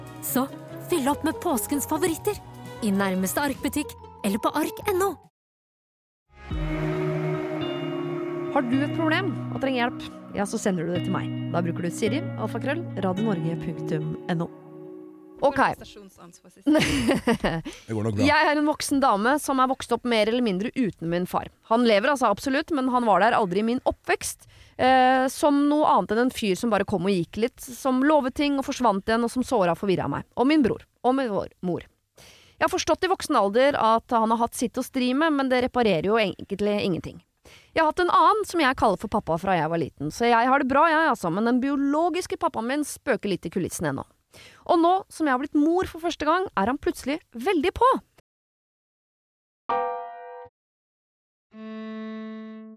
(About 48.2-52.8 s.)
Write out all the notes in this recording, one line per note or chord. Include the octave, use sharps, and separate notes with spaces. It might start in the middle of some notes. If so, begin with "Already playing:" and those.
B4 F5 G5 A#5 D6
A3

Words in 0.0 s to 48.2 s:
Så fyll opp med påskens favoritter i nærmeste Ark-butikk eller på ark.no. Har du et problem og trenger hjelp, ja, så sender du det til meg. Da bruker du Siri, alfakrøll, radionorge.no. Ok. Det går nok bra. Jeg er en voksen dame som er vokst opp mer eller mindre uten min far. Han lever altså absolutt, men han var der aldri i min oppvekst. Eh, som noe annet enn en fyr som bare kom og gikk litt, som lovet ting og forsvant igjen, og som såra og forvirra meg. Og min bror. Og min mor. Jeg har forstått i voksen alder at han har hatt sitt å stri med, men det reparerer jo egentlig ingenting. Jeg har hatt en annen som jeg kaller for pappa fra jeg var liten, så jeg har det bra, jeg altså, men den biologiske pappaen min spøker litt i kulissene ennå. Og nå som jeg har blitt mor for første gang, er han plutselig veldig på.